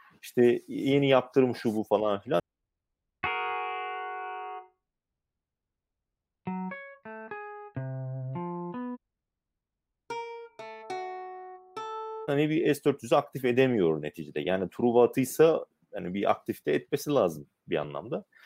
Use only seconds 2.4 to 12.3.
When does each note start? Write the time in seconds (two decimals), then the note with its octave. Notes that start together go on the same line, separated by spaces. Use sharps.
3.24 F#4 G#4 A#4
6.47 F#3
6.71 C#5
7.05 A3
7.31 G#4
7.76 C3
8.35 F3
8.74 B3
10.10 A#4
10.59 A3
10.90 F#4
11.77 A4